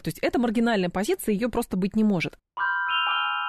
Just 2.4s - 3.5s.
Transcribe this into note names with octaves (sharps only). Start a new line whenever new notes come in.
B5 C6 D6 F6 G6
E6 F6 D#7 F7 G7
G#5 D6 F6 G7